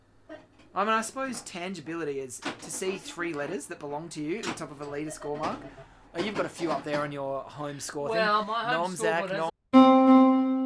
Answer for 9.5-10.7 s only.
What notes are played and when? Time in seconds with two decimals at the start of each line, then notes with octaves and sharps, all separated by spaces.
9.74 C4
10.07 C4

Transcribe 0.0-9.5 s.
I mean, I suppose tangibility is to see three letters that belong to you at the top of a leader score mark. Oh, you've got a few up there on your home score Well, thing. my home score, Nomzak, but as I Nomzak.